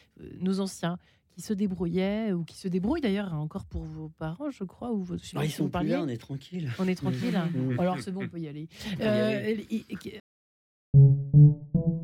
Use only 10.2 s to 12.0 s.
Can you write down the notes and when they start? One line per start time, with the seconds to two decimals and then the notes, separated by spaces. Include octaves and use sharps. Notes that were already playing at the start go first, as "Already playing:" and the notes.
10.94 C#3
11.34 D3
11.74 E3